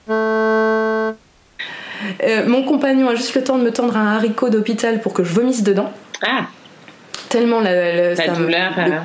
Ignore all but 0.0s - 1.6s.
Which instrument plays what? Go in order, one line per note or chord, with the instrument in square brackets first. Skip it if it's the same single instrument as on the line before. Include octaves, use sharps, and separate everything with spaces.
[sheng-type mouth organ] A3